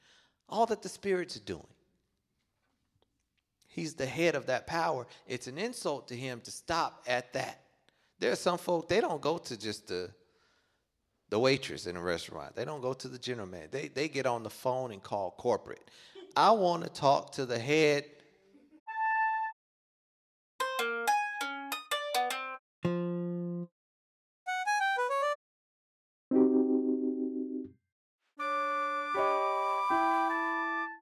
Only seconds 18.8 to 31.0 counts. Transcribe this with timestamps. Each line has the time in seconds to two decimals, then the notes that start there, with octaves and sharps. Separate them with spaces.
18.88 A5
20.60 C5
20.79 A#3
21.08 G#5
21.41 C#4
21.72 D#6
21.91 D5
22.15 B3
22.30 C4
22.85 F3
24.47 F#5
24.66 G#5
24.80 G5
24.98 B4
25.10 C#5
25.22 D5
26.31 C4 D#4 F#4 G4
28.39 D4 C#5 D6
29.14 G4 C#5 D#5 B5
29.90 E4 G5
30.30 A5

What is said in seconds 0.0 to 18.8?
all that the Spirit's are doing. He's the head of that power. It's an insult to him to stop at that. There are some folk, they don't go to just the, the waitress in a restaurant. They don't go to the general man. They, they get on the phone and call corporate. I want to talk to the head